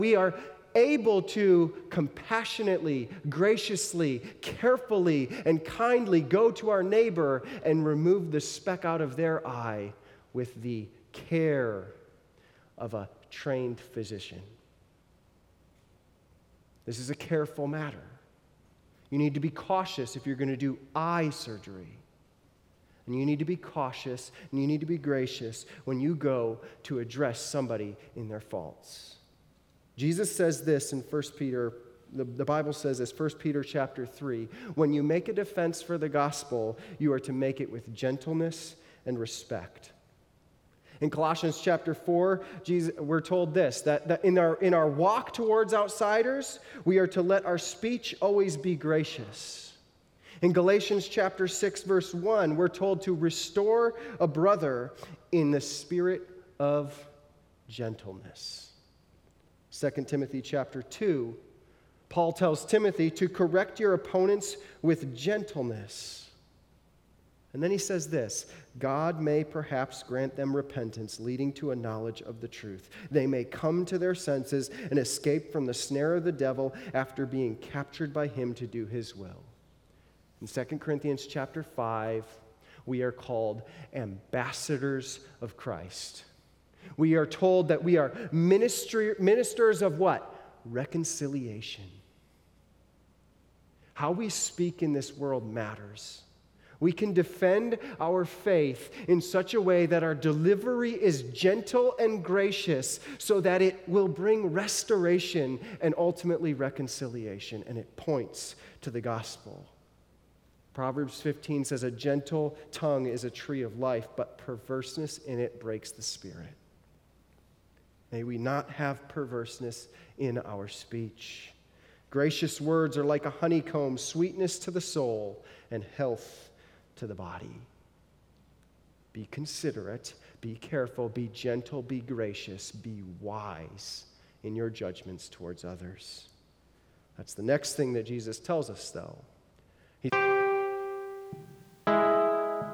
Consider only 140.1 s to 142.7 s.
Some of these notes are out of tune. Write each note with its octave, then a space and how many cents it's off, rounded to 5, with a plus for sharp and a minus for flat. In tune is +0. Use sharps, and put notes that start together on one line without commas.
G4 +0 C5 +0
G#3 +0 E4 +0